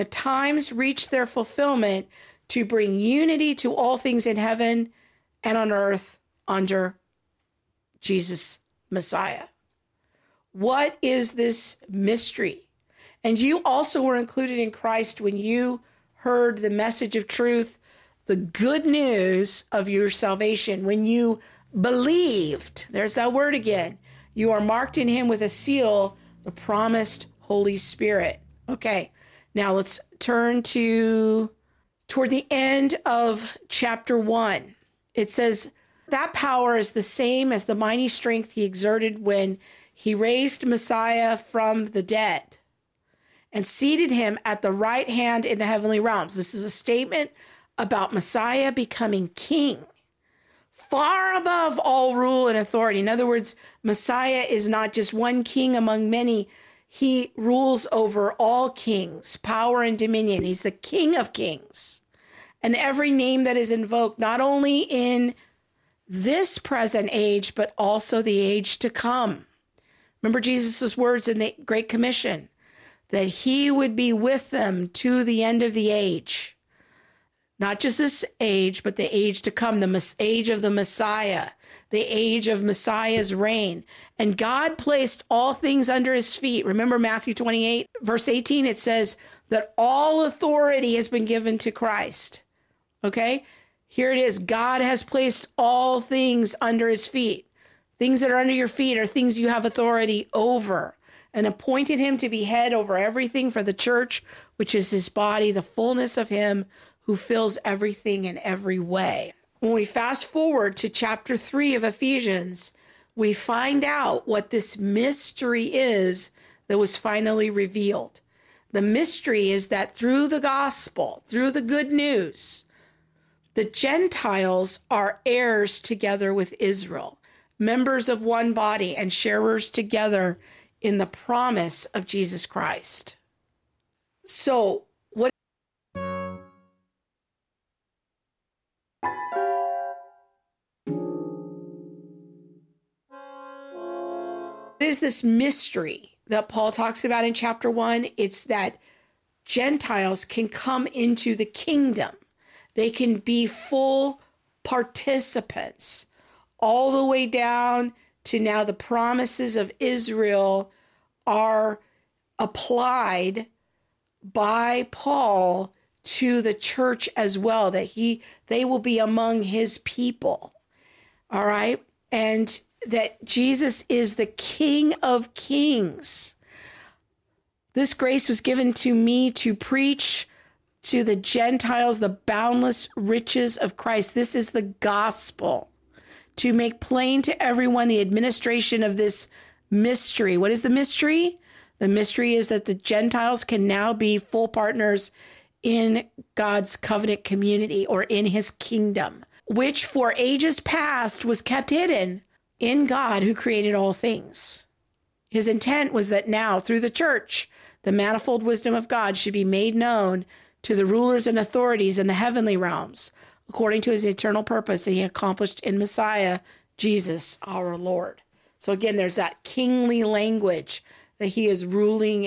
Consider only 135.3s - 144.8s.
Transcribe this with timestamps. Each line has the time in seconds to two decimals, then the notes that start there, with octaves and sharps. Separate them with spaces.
135.95 F#2 C#5
139.03 G#5 B5 A6
139.32 G4 C#5 F5
140.87 D#3 F3 C#4 D4 G#4
143.11 C#4 C5
143.74 C#3 A3 F4 C5